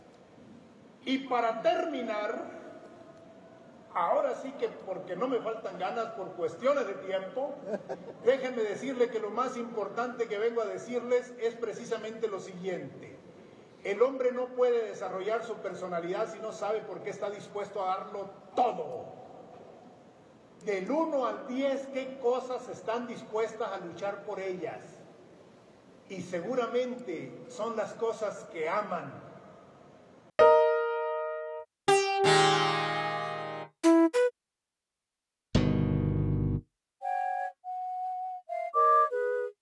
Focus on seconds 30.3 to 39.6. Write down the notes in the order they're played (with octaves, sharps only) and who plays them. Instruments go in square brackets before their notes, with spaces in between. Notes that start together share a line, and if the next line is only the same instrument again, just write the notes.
[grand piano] A#4 D#5
[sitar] G4
A#2 D#3 G#3
[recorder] E4
B4
[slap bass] G1 B2 D#3
[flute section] C#5 F#5 G5
F#5
E5 F5
A#4 C#5 D#5 D6
G#4 B4